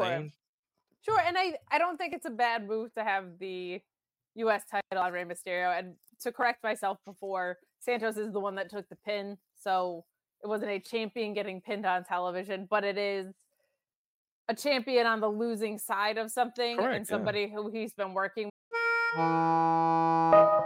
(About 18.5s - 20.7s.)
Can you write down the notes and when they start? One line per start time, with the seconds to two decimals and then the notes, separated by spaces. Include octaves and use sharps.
18.73 A#4
19.14 E3
20.33 D#5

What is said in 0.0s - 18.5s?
saying? Sure, and I I don't think it's a bad move to have the U.S. title on Rey Mysterio. And to correct myself before, Santos is the one that took the pin, so it wasn't a champion getting pinned on television, but it is a champion on the losing side of something Correct, and somebody who he's been working